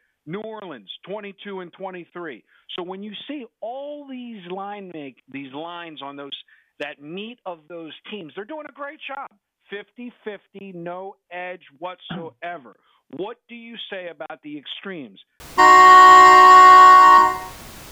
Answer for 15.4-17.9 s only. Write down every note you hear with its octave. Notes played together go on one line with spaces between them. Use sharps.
D#4 F#4 A#5 C6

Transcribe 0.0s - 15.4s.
New Orleans 22 and 23. So when you see all these line make these lines on those that meet of those teams, they're doing a great job. 50-50, no edge whatsoever. what do you say about the extremes?